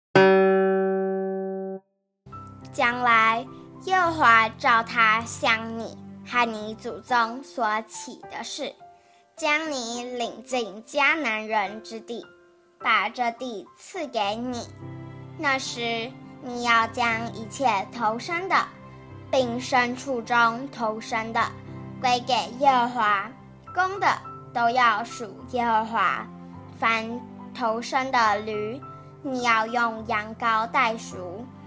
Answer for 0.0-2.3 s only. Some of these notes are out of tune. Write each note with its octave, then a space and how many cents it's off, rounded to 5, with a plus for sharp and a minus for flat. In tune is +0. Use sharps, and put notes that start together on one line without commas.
G3 -40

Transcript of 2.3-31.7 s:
将来耶和华照他向你和你祖宗所起的事，将你领进迦南人之地，把这地赐给你。那时你要将一切投生的，并牲畜中投生的，归给耶和华，公的都要属耶和华，凡。投生的驴，你要用羊羔代赎；